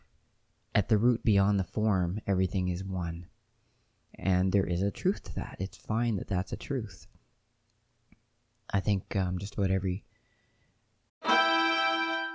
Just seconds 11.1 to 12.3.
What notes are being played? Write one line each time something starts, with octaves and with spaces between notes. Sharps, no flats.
E4 G5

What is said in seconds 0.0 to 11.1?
at the root beyond the form, everything is one. And there is a truth to that. It's fine that that's a truth. I think um, just about every